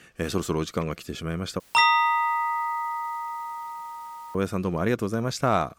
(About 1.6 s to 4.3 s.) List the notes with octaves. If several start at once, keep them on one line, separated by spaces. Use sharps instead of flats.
A#5 D#6 B6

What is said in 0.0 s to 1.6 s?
えー、そろそろお時間が来てしまいました。